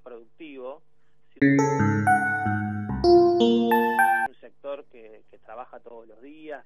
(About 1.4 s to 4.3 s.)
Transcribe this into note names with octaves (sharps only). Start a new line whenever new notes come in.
C#3
A4
G#2
F#5
G#2
C2
F4
A#3
A5
G5